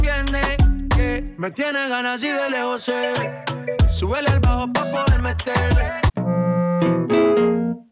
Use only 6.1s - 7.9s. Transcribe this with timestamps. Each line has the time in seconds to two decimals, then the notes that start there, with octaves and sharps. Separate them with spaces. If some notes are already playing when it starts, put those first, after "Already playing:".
6.17 B1 F3
6.82 B2 E3
7.10 A#2 C4 E4 G#4
7.37 F2 A#3